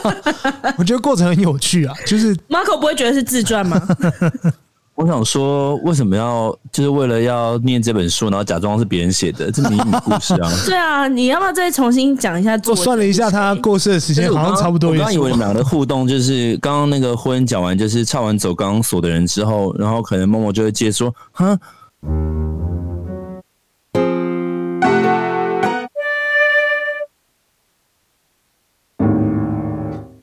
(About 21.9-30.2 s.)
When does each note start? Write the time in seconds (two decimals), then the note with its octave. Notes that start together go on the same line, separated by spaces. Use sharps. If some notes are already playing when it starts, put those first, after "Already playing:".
22.05 D#2
22.55 F2
23.05 F#3
23.95 F3 C4 G#4
24.82 C3 A3 F#5
25.04 A4
25.63 A#3 B3 F#5 A#5
25.96 D5
28.99 G#1 D#2 A2 D#3